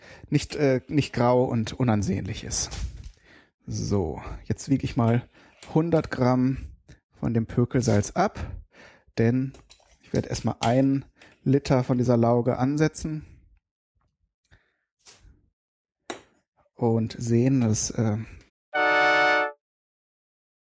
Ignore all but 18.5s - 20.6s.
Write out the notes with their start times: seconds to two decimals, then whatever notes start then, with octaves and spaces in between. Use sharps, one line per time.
18.75 D#4 F#4 A4 D5 F#5